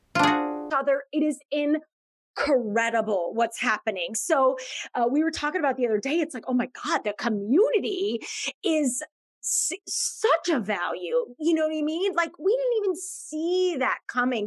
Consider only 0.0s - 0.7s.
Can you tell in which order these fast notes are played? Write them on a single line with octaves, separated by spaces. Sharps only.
F4 D4 G#4 F#4